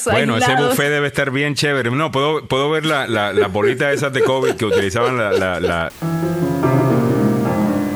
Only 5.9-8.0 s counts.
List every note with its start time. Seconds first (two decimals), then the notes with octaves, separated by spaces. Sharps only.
6.02 E3
6.22 F3
6.42 C#3
6.63 C3
6.71 C#3
6.78 C3
6.90 A#2
7.10 A#2
7.17 G#2
7.45 F2
7.57 G#2
7.65 G2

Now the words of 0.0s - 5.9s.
Bueno, ese buffet debe estar bien chévere. No, puedo, puedo ver la, la, la bolita esas de COVID que utilizaban, la, la,